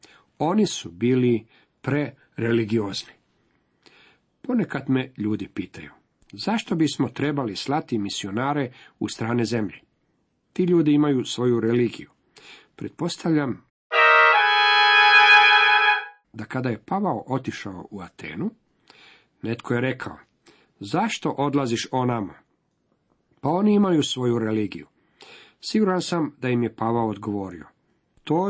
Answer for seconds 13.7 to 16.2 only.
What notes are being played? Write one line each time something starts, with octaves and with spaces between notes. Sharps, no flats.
G4 A#4 C#5 D#5 E5 A#5
G#4 A4 B4 G5 G#5